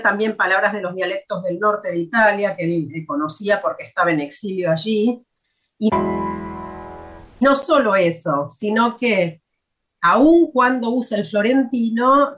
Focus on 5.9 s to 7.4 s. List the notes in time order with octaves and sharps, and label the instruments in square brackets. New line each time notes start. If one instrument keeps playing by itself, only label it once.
[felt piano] E2 F#3 G#3 E5 B5 C6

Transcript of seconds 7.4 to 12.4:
no solo eso, sino que aun cuando usa el florentino,